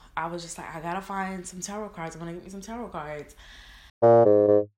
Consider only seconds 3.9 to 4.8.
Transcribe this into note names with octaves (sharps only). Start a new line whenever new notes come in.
A#2
G#2
G#2